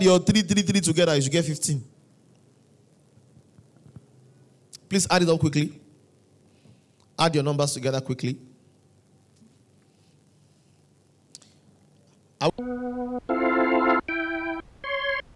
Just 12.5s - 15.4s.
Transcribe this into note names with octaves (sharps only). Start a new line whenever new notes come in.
B3
C4 E4 F4 A4 F5
E4 G5
C#5 C6